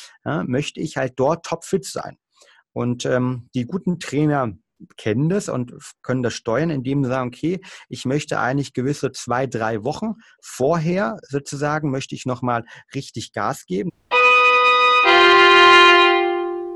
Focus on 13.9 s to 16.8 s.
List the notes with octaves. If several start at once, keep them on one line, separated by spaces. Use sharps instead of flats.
B4 D#6
F4 G4